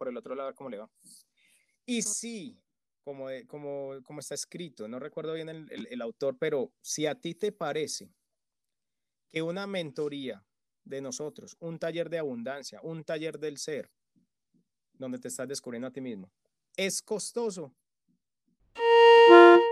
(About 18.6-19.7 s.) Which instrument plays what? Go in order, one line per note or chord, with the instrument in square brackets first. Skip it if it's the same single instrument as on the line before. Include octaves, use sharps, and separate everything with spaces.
[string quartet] A#4
[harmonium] F4